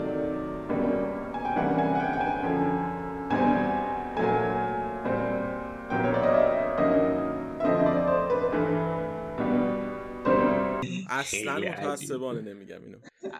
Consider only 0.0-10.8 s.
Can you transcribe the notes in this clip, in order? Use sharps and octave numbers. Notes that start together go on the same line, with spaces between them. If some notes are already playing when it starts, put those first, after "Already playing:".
Already playing: C3 D#3 F#3 A3 D5
C#2 B2 G3 A#3 C#4
G#5
G5
C3 E3 G3 A#3 C#4 F#5
G#5
F#5
G5
G5
G#5
F#2 D3 F3
E2 B2 G3 C4 G#5
A#2 F#3 A3 G#5
A#2 G3 C4
C2 A#2 F#3 B3 G5
C#5
D5
D#5
E5
G2 D#3 F#3 A#3 C#4 D#5
E5
F2 D3 F3 A3 C4 D#5
D5
C5
B4
G2 E3 A3
B2 G3 B3
C2 B2 G3 C4 C5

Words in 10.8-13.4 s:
اصلا متاسفانه نمیگم اینو.